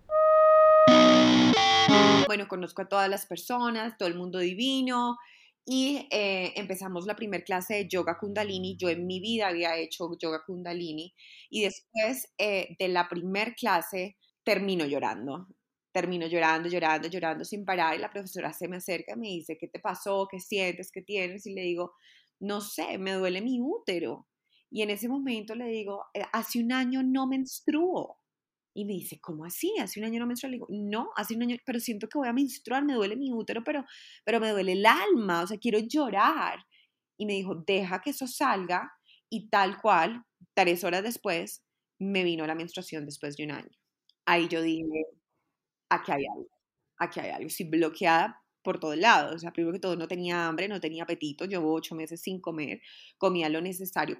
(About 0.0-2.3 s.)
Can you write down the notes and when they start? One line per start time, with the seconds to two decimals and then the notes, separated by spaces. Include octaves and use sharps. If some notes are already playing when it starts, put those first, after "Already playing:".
0.12 D#5
0.88 B3 D#4
1.53 A4 G5
1.89 G#3 C#4 G4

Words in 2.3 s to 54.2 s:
bueno, conozco a todas las personas, todo el mundo divino, y eh, empezamos la primera clase de yoga kundalini. Yo en mi vida había hecho yoga kundalini y después eh, de la primera clase termino llorando. Termino llorando, llorando, llorando sin parar y la profesora se me acerca y me dice, ¿qué te pasó? ¿Qué sientes? ¿Qué tienes? Y le digo, no sé, me duele mi útero. Y en ese momento le digo, eh, hace un año no menstruo. Y me dice, ¿cómo así? Hace un año no menstruo. Le digo, no, hace un año, pero siento que voy a menstruar, me duele mi útero, pero, pero me duele el alma, o sea, quiero llorar. Y me dijo, deja que eso salga. Y tal cual, tres horas después, me vino la menstruación después de un año. Ahí yo dije, aquí hay algo, aquí hay algo. Estoy bloqueada por todos lados. O sea, primero que todo no tenía hambre, no tenía apetito, llevo ocho meses sin comer, comía lo necesario